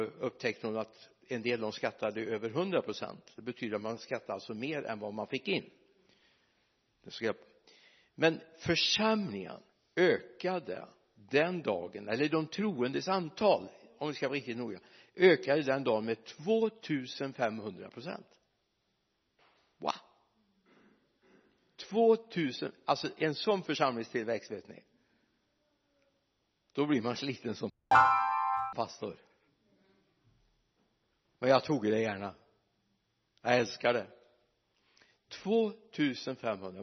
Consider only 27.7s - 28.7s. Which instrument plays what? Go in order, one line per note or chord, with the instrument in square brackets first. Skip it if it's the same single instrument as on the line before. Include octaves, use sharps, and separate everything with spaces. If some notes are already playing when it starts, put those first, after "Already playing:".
[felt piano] G5 A5 B5 C6 D6 E6